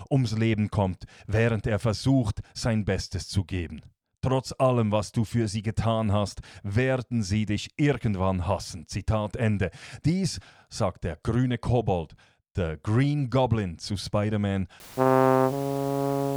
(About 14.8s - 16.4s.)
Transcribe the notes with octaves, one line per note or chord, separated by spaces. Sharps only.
C3
C#3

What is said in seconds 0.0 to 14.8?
ums Leben kommt, während er versucht, sein Bestes zu geben. Trotz allem, was du für sie getan hast, werden sie dich irgendwann hassen. Zitat Ende. Dies sagt der grüne Kobold, der Green Goblin zu Spider-Man,